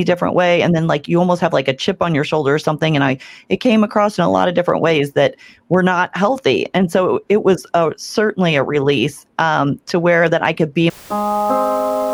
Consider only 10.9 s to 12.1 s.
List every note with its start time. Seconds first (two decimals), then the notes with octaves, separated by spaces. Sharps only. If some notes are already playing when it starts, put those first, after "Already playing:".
11.10 G#3
11.49 C4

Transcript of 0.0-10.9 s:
a different way. And then like you almost have like a chip on your shoulder or something. And i it came across in a lot of different ways that were not healthy. And so it was a, certainly a release um, to where that i could be